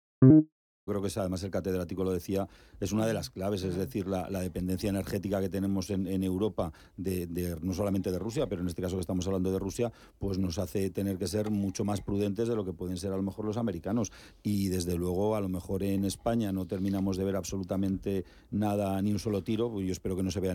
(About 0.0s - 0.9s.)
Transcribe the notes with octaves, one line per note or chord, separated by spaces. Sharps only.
C3
D#3